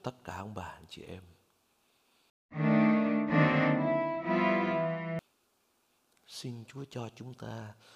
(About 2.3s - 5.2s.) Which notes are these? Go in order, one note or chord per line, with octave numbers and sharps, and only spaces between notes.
D#3 A3 D4
D3 D#3 F#3 A#3 C4 D4
E4
F3 G3 B3 E4 F4
E3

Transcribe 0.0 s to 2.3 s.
tất cả ông bà, anh chị em.